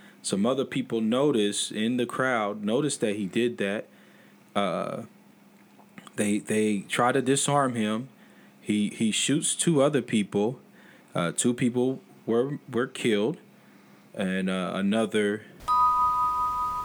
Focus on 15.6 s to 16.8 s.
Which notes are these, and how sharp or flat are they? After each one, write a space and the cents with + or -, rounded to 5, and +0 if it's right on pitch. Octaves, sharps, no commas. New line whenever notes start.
B5 +0 D#6 +0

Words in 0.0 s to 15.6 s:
some other people notice in the crowd notice that he did that. Uh, they they try to disarm him. He he shoots two other people. Uh, two people were were killed, and uh, another